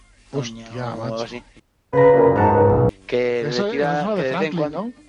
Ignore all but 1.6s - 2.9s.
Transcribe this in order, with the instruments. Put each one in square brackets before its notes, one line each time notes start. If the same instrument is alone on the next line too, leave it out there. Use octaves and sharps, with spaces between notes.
[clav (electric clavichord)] C#3 A#5 [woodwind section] B4
[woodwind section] F#2 A#2
[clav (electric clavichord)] G#2 F#5 [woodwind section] C5 A5 A#5
[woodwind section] C#2
[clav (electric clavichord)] B1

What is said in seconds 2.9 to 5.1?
Que le tira, es que de vez en Franklin, cuando, ¿no?